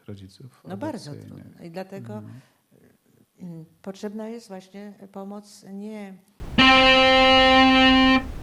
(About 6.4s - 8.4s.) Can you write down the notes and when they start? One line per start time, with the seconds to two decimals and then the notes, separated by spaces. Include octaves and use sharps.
6.59 C4 C5